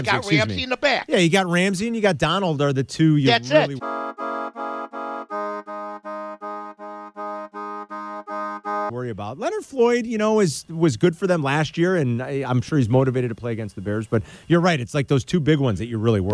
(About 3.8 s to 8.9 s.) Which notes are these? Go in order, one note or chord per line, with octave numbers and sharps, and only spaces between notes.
A#3 C#4 E4 G#4
A#3 C#4 E4 G#4
A#3 C#4 E4 G#4
A#3 C#4 E4 G#4
G#3 D#4 G#4
G#3 D#4 G#4
G#3 D#4 G#4
G#3 D#4 G#4
G#3 D#4 G#4
G#3 D#4 G#4
G#3 D#4 G#4
G#3 D#4 G#4
G#3 D#4 G#4
G#3 D#4 G#4